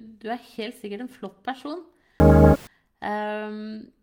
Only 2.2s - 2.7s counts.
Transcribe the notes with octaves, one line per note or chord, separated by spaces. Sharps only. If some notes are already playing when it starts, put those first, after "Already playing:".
Already playing: D#2 D#3 G#3 C#4